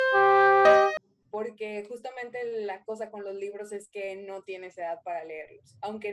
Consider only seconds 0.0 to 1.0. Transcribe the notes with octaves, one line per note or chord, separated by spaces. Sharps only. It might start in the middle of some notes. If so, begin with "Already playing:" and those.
Already playing: C5
G4
D#5